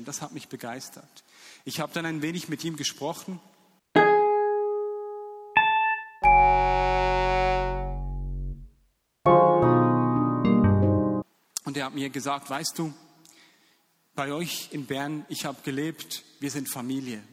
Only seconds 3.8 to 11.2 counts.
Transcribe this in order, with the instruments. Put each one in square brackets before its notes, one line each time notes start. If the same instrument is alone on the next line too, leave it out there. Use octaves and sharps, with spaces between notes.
[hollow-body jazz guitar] G#4
[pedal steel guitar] A5
[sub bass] F#1 [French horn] F#3 [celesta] G#5 D7
[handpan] D3 D#3 F#3 [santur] F3 G#3 C#6
[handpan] B2 [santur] D#4 B5 D#6
[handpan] D4
[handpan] G3 [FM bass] A#3
[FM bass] G2
[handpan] D#4 F#4 C5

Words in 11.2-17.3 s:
und er hat mir gesagt, weißt du, bei euch in Bern, ich habe gelebt, wir sind Familie.